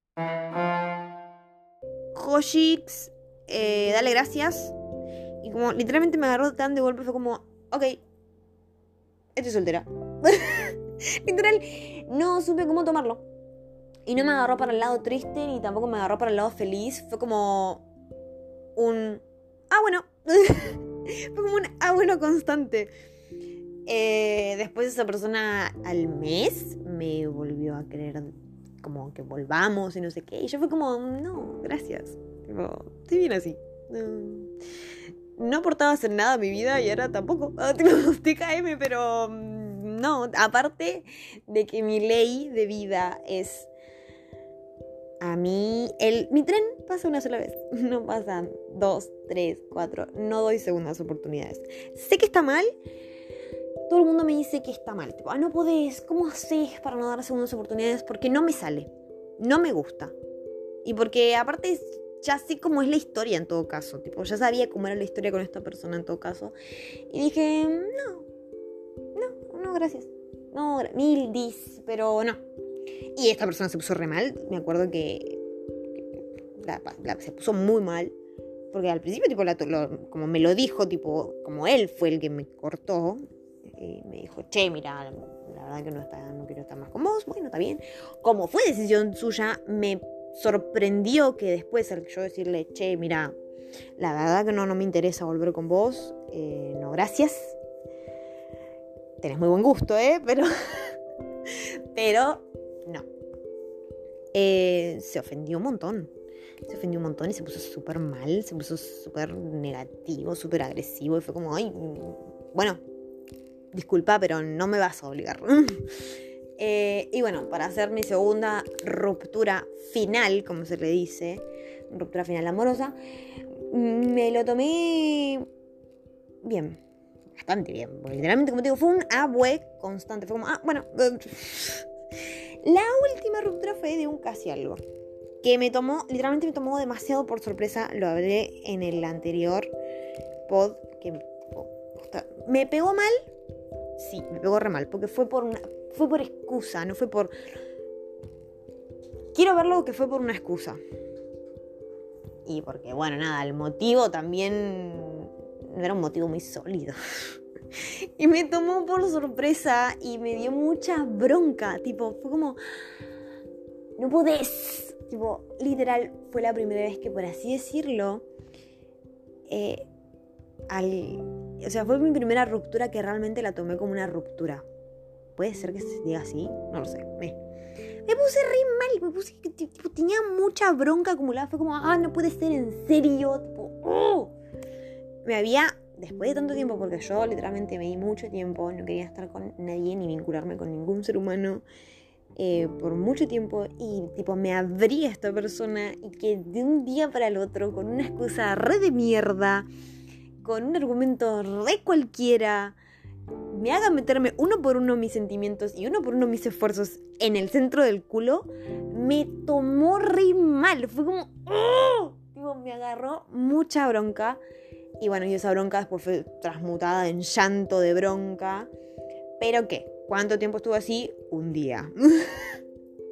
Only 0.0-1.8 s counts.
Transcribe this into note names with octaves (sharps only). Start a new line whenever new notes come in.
E3
F3